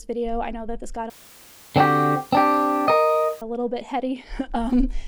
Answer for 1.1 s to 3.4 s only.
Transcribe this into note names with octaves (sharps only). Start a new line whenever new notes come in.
D3 C4 C#4 F#4 G4
C4 D4 G4
A#4 D#5